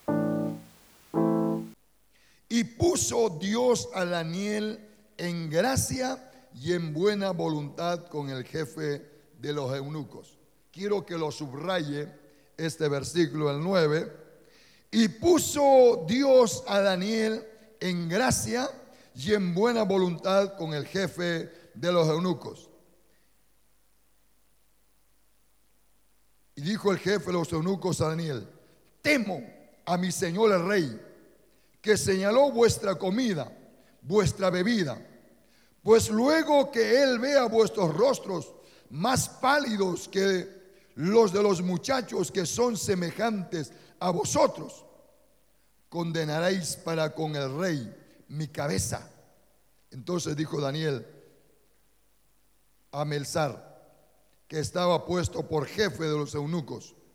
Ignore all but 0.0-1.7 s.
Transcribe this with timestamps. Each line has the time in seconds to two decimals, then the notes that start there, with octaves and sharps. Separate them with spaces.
0.08 A2 E3 A3 D4
1.14 E3 A3 C4 E4